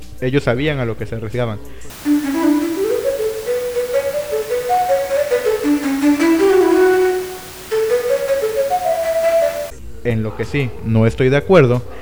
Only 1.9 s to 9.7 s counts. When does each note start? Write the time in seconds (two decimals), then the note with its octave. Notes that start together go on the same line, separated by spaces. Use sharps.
2.05 D4
2.24 C#4
2.34 E4
2.43 D4
2.62 E4
2.76 G4
2.84 A4
2.91 B4
3.04 C#5
3.18 A4
3.47 B4
3.75 B4
3.93 C#5
4.13 D5
4.32 A4
4.50 B4
4.69 F#5
4.89 C#5
5.10 C#5
5.17 D5
5.31 B4
5.45 A4
5.63 D4
5.83 C#4
6.02 D4
6.20 E4
6.39 G4
6.50 F#4
6.61 E4
6.72 F#4
7.71 A4
7.90 B4
8.09 C#5
8.28 C#5
8.42 A4
8.56 C#5
8.70 F#5
8.84 E5
9.03 E5
9.22 E5
9.41 D5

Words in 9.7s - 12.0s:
En lo que sí, no estoy de acuerdo,